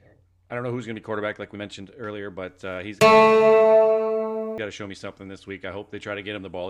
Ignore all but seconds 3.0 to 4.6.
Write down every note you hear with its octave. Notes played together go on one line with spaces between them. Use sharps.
A3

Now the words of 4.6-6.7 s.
got to show me something this week. I hope they try to get him the ball.